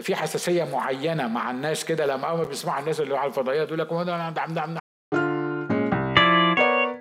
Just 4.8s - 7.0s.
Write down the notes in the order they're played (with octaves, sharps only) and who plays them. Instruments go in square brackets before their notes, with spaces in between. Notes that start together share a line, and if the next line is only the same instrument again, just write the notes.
[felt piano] D3 F4 F6
A#2 G#3 C#4
C2
[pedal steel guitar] F3 E4 D5 [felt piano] G#6 B6
[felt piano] B3 A#4 D5 [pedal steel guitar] C#5